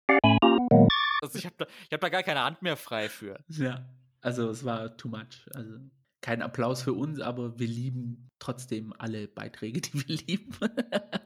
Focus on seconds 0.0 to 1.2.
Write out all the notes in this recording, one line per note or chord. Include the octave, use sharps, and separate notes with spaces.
C#4 G4 D5 F5 F#5
A2 A3 C#4 G#5 B5
A#3 C#4 F4 G4 A#5
B3
A#2 D#3 F#3 G#3 A#3 B3
C#6 D6 A6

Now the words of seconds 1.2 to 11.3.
Also ich habe da, ich hab da gar keine Hand mehr frei für. Ja, also es war too much. Also kein Applaus für uns, aber wir lieben trotzdem alle Beiträge, die wir lieben.